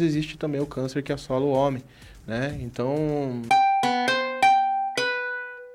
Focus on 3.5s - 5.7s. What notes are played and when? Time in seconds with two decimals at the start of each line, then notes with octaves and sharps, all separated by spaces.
3.51 G5
3.83 B3
4.08 C5
4.42 G5
4.97 B4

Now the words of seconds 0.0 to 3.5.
existe também o câncer que assola o homem. Né? Então